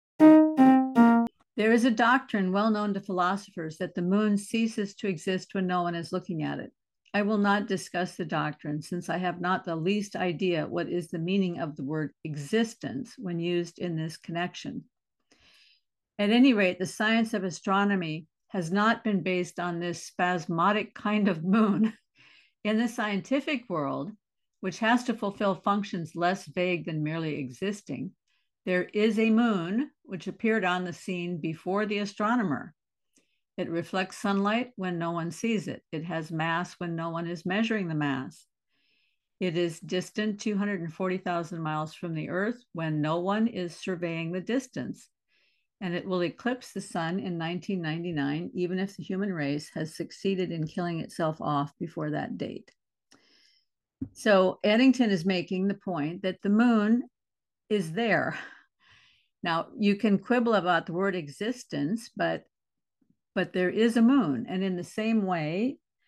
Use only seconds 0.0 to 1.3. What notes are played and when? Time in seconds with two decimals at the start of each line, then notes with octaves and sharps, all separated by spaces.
0.20 D#4
0.58 C4
0.96 A#3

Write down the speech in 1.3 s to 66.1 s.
There is a doctrine well known to philosophers that the moon ceases to exist when no one is looking at it. I will not discuss the doctrine since I have not the least idea what is the meaning of the word existence when used in this connection. At any rate, the science of astronomy has not been based on this spasmodic kind of moon. In the scientific world, which has to fulfill functions less vague than merely existing, there is a moon which appeared on the scene before the astronomer. It reflects sunlight when no one sees it. It has mass when no one is measuring the mass. It is distant 240,000 miles from the Earth when no one is surveying the distance. And it will eclipse the sun in 1999, even if the human race has succeeded in killing itself off before that date. So Eddington is making the point that the moon is there. Now you can quibble about the word existence, but but there is a moon, and in the same way,